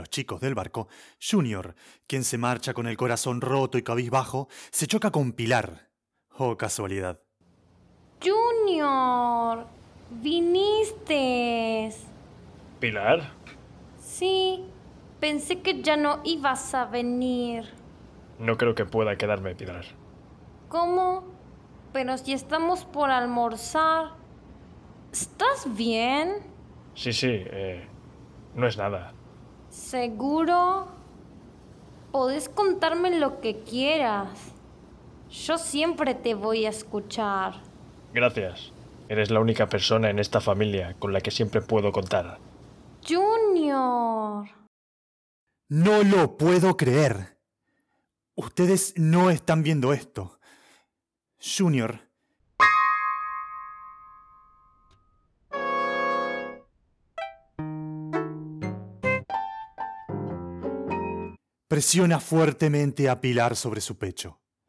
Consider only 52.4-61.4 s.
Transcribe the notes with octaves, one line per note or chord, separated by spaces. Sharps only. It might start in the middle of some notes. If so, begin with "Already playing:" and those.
C6 C#6 D#6 G#6 A#6 C7
G#2 F3 B3 C#5
E5 G5
D#3
E4 F#4 A4
G#2 F#3 C7
G2 C3 G3 C5
G5 A5
G5 A5
G#2 D3 F3 G3
F2
G3 C4 C#4 A4
F2 G3 A3 A#5 D#7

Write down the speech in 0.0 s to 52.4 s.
los chicos del barco, Junior, quien se marcha con el corazón roto y cabizbajo, se choca con Pilar. Oh, casualidad. Junior, viniste. ¿Pilar? Sí, pensé que ya no ibas a venir. No creo que pueda quedarme, Pilar. ¿Cómo? Pero si estamos por almorzar. ¿Estás bien? Sí, sí, eh, no es nada. ¿Seguro? Podés contarme lo que quieras. Yo siempre te voy a escuchar. Gracias. Eres la única persona en esta familia con la que siempre puedo contar. Junior. No lo puedo creer. Ustedes no están viendo esto. Junior